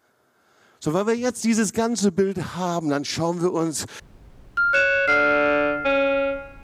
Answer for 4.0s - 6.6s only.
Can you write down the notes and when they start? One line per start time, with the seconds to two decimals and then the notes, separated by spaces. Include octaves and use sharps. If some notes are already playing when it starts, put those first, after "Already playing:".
4.57 F6
4.73 C#5 F#6 E7
5.08 D3 F6 C7
5.85 C#4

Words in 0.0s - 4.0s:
So, wenn wir jetzt dieses ganze Bild haben, dann schauen wir uns